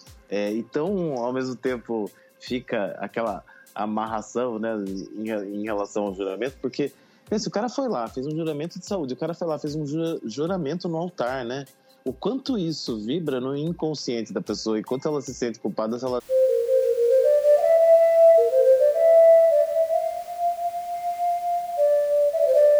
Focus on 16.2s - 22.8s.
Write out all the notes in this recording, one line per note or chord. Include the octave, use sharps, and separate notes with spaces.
C5
A#4
C5
A#4
A#4
C5
D5
D5
F5
E5
E5
A#4
C5
C5
D5
E5
D5
E5
E5
F5
F5
D5
E5
D5
C5
D5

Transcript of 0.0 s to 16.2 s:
É, então, ao mesmo tempo, fica aquela amarração né, em, em relação ao juramento, porque pensa, o cara foi lá, fez um juramento de saúde, o cara foi lá, fez um juramento no altar, né? O quanto isso vibra no inconsciente da pessoa e quanto ela se sente culpada se ela